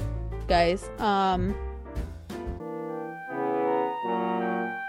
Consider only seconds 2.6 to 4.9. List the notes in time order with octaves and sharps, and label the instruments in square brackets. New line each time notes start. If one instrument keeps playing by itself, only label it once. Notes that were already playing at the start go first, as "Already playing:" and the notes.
Already playing: [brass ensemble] E3 A#3 D4
G5
C#3 E3 B3
A#5
A#2 F#3 C#4
G5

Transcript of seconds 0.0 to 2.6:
guys. Um,